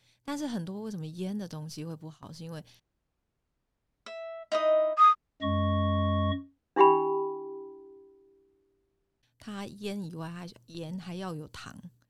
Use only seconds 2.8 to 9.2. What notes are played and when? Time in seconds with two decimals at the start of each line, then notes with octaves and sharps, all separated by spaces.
4.06 E5
4.52 D#4 E4 D#5
4.98 D#6
5.42 F#2 G#3 D#5 C#6
6.76 D4 E4 G4 G5 B5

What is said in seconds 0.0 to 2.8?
但是很多为什么腌的东西会不好，是因为